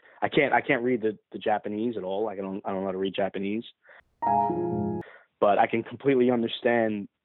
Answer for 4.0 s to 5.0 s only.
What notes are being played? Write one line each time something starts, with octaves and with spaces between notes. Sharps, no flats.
A#5
G#3 F5 G#5
F3
G#2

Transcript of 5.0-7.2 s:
but I can completely understand